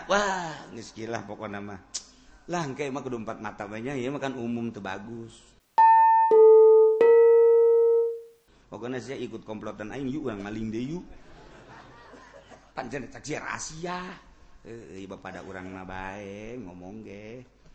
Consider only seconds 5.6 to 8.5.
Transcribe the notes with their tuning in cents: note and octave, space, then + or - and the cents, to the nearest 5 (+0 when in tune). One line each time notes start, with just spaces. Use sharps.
A5 +35
A4 +0
A#4 -15